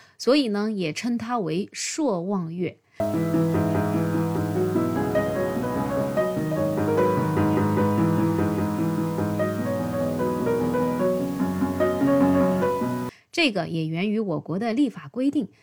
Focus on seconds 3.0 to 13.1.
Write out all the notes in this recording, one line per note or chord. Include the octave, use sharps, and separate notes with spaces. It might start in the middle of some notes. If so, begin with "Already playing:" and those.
Already playing: G#2 E5
E3
E3
G#2
G#2
E3
E3
G#2
F#3 F#4
B2 E4
C#2 G#4
C#2 D#5
F#3 C#5
B2
B4
C#2
C#5
C#2
F#3 D#5
D#3
D#5
G#2 C#5
G#2
A#4
F#3 B4
D#3
G#2
G#2
G#2 B4
E3
E3
G#2
G#2
E3
E3
G#2
F#3 D#5
B2
C#5
E2
C#5
E2
F#3 B4
B2
A#4
E2
B4
E2
F#3 C#5
C#3
F#2
F#2
F#3 D#5
C#3
C#5
F#2
C#5
F#2
F#3 B4
B2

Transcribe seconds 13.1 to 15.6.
这个也源于我国的历法规定，